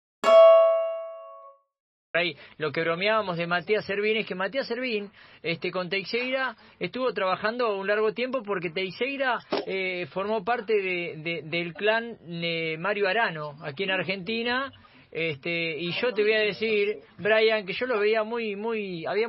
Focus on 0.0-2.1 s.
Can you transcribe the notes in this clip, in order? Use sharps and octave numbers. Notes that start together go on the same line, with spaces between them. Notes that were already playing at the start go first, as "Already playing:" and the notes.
C#5 E5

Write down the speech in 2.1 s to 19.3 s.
ahí lo que bromeábamos de Matías Servín es que Matías Servín, este, con Teixeira estuvo trabajando un largo tiempo porque Teixeira eh, formó parte de, de- del clan de Mario Arano aquí en Argentina. Este, y yo te voy a decir, Brian, que yo lo veía muy, muy, había